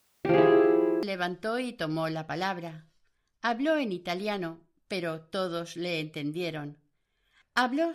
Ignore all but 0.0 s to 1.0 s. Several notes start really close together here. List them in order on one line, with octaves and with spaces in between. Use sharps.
G4 F3 G#4 E4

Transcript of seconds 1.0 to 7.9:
levantó y tomó la palabra. Habló en italiano, pero todos le entendieron habló